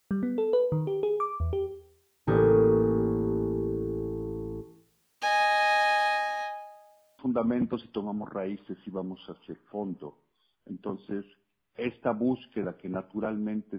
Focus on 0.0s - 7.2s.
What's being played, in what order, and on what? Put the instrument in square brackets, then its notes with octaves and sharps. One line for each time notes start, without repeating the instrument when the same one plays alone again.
[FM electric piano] G3
B3
A4
B4
D#3
G4
G#4
D6
E2
G4
[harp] A1 A#3 G4 C#5 D#6
[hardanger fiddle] D#5 G#5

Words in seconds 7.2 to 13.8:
fundamentos y tomamos raíces y vamos hacia el fondo, entonces esta búsqueda que naturalmente